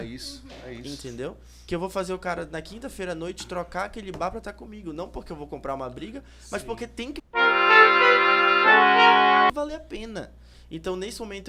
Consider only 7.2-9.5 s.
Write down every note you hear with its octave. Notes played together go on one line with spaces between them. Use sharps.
G3 C4 F4 A#4
A4
B4
G#3 C#4 F#4 A4
A#4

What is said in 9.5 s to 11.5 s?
valer a pena. Então, nesse momento,